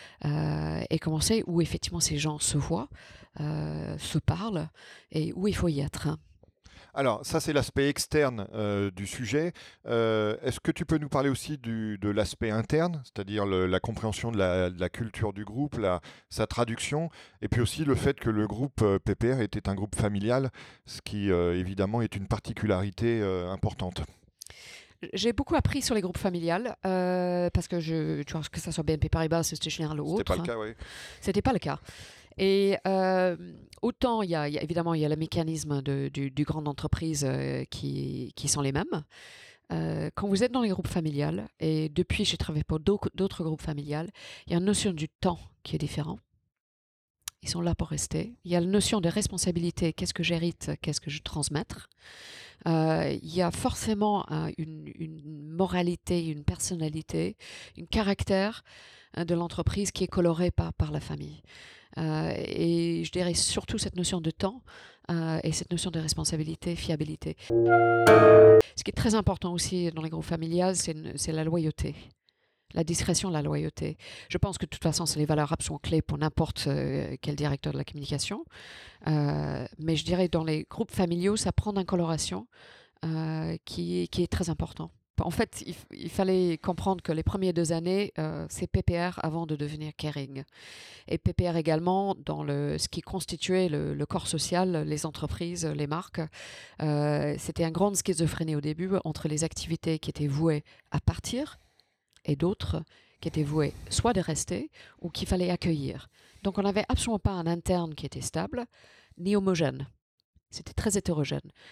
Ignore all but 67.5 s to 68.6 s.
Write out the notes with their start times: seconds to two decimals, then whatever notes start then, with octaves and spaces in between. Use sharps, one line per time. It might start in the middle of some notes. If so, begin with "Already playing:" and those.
Already playing: A#2
67.69 F5
68.07 A2 D#5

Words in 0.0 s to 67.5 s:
euh, et commencer où effectivement ces gens se voient, euh, se parlent, et où il faut y être. Alors, ça, c'est l'aspect externe euh, du sujet. Euh, Est-ce que tu peux nous parler aussi du, de l'aspect interne, c'est-à-dire la compréhension de la, de la, culture du groupe, la, sa traduction, et puis aussi le fait que le groupe euh, PPR était un groupe familial, ce qui, euh, évidemment, est une particularité importante j'ai beaucoup appris sur les groupes familiales parce que je, tu vois, que ça soit BNP Paribas, Société Générale ou autre. C'était pas le cas, oui. C'était pas le cas. Et euh, autant il y, a, il y, a, évidemment il y a le mécanisme de, du, du entreprise euh, qui, qui sont les mêmes. Euh, quand vous êtes dans les groupes familiales, et depuis j'ai travaillé pour d'autres groupes familiales, il y a une notion du temps qui est différente. Ils sont là pour rester. Il y a la notion de responsabilité. Qu'est-ce que j'hérite Qu'est-ce que je transmettre euh, Il y a forcément euh, une, moralité, une personnalité, un caractère euh, de l'entreprise qui est coloré par, la famille. Et je dirais surtout cette notion de temps et cette notion de responsabilité, fiabilité.